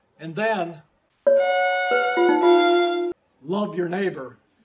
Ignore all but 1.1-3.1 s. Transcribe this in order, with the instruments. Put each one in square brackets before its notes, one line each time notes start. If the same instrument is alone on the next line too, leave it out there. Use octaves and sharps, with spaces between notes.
[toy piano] C#5
[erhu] F#5
[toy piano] B4
F4
D#4
[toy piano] F4 [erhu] F5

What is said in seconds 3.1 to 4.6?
love your neighbor